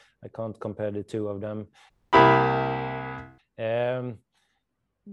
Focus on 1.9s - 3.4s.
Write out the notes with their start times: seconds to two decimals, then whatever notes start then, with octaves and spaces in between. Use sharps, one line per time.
2.13 C2 A#3 E4 G4 B5